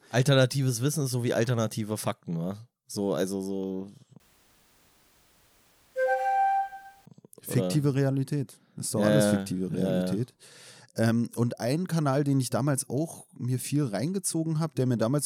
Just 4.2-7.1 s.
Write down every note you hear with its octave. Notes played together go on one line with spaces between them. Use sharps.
C5
G5
G5